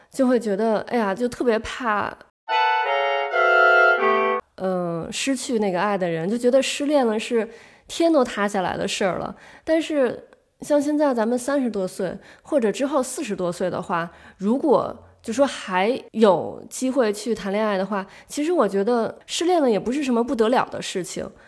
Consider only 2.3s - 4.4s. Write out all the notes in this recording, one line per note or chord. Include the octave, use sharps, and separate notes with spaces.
A#4 B4 E5 F#5 A5
G#4 A4 C#5 F5 F#5 A#5
F#4 A4 B4 C5 E5 F5
A3 B3 G4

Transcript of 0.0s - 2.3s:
就会觉得，哎呀，就特别怕，